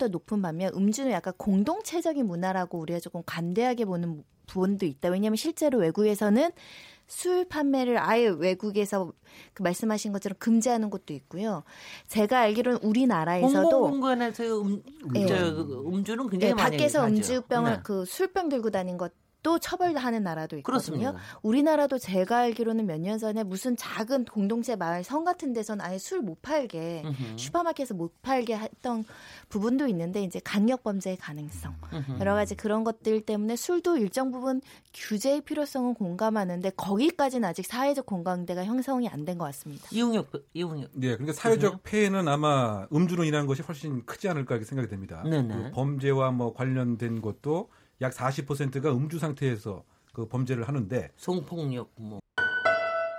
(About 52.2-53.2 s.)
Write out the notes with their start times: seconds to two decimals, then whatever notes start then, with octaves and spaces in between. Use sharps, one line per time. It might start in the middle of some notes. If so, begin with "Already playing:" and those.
52.38 F#6
52.65 E5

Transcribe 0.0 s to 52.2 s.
더 높은 반면 음주는 약간 공동체적인 문화라고 우리가 조금 간대하게 보는 부분도 있다. 왜냐하면 실제로 외국에서는 술 판매를 아예 외국에서 그 말씀하신 것처럼 금지하는 곳도 있고요. 제가 알기로는 우리나라에서도 공공공간에서 음, 네. 음주는 굉장히 네, 밖에서 음주병을 네. 그 술병 들고 다닌 것또 처벌하는 나라도 있거든요. 그렇습니다. 우리나라도 제가 알기로는 몇년 전에 무슨 작은 공동체 마을 성 같은 데서는 아예 술못 팔게 으흠. 슈퍼마켓에서 못 팔게 했던 부분도 있는데 이제 강력 범죄의 가능성 으흠. 여러 가지 그런 것들 때문에 술도 일정 부분 규제의 필요성은 공감하는데 거기까지는 아직 사회적 공감대가 형성이 안된것 같습니다. 이용혁 이용혁. 네, 그러니까 사회적 폐해는 아마 음주로 인한 것이 훨씬 크지 않을까 생각이 됩니다. 그 범죄와 뭐 관련된 것도 약 40%가 음주 상태에서 그 범죄를 하는데 성폭력 뭐